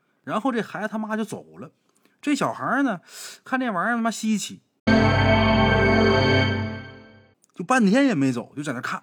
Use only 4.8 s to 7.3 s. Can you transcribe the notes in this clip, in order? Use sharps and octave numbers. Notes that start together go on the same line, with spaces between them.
G#1 G2 C3 A3 G6 C#7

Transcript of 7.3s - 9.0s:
就半天也没走，就在那看。